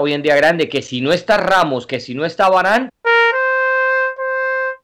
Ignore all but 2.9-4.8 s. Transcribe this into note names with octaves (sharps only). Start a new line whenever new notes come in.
A#4
C5
C5